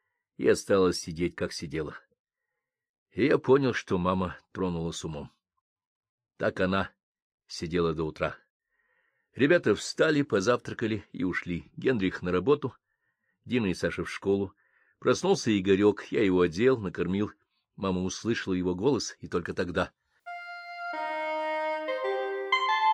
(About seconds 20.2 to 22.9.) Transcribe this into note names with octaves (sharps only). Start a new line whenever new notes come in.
F5
D#4
C5
G4
C6
A5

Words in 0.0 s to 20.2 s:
и осталась сидеть, как сидела. И я понял, что мама тронула с умом. Так она сидела до утра. Ребята встали, позавтракали и ушли. Генрих на работу, Дина и Саша в школу. Проснулся Игорек, я его одел, накормил. Мама услышала его голос, и только тогда